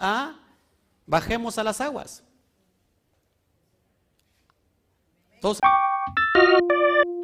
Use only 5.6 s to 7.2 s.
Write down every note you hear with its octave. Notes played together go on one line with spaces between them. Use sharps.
G5 C#6 D6
E6 A6
F4 F#4 D#5 F6
D5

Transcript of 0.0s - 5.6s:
a, bajemos a las aguas. ¿Todos